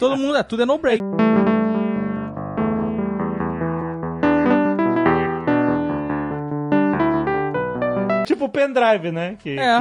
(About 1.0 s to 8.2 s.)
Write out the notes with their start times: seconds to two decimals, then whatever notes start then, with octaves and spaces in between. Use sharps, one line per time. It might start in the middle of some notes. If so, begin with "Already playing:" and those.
Already playing: G3
1.13 E3
1.19 A3
1.33 G2 G3
1.47 A3
1.54 G3
1.74 G3
1.95 G1
2.16 G1
2.36 G1
2.57 E2 A3
2.78 E2
2.98 G3
3.19 E2
3.40 E2
3.61 E3
3.81 E3
4.03 E2
4.23 E2 D4
4.44 G3 B3
4.50 D4
4.65 G3
4.79 E4
4.85 B2
4.96 E4
5.06 E2 G4
5.27 E2
5.47 B2 D4
5.68 E2
5.89 D2
6.09 D2
6.31 D3
6.51 D3
6.72 G3 D4
6.93 D2
7.00 E4
7.14 D2
7.27 G4
7.34 D3
7.54 B1 B4
7.75 B2
7.82 D5
7.96 G3
8.10 E5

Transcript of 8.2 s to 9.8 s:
tipo o pendrive, né? Que, É.